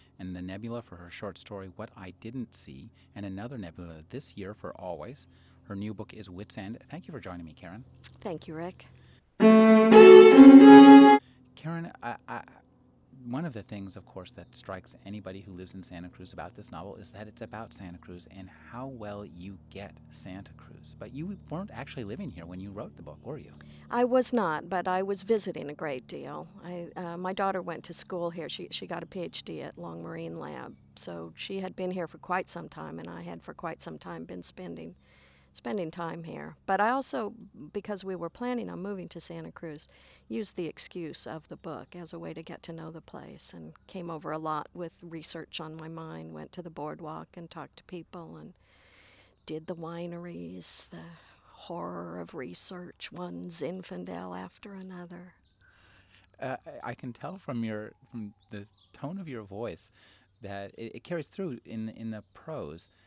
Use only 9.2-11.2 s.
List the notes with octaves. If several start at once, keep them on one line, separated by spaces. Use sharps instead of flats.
A3
F#4 A4
C4 C#4
C#4 G#4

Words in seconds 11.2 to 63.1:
Karen, I, I, one of the things, of course, that strikes anybody who lives in Santa Cruz about this novel is that it's about Santa Cruz and how well you get Santa Cruz. But you weren't actually living here when you wrote the book, were you? I was not, but I was visiting a great deal. I, uh, my daughter went to school here. She, she got a PhD at Long Marine Lab, so she had been here for quite some time, and I had for quite some time been spending spending time here. But I also, because we were planning on moving to Santa Cruz, used the excuse of the book as a way to get to know the place and came over a lot with research on my mind, went to the boardwalk and talked to people and did the wineries, the horror of research, one Zinfandel after another. Uh, I can tell from your from the tone of your voice that it, it carries through in in the prose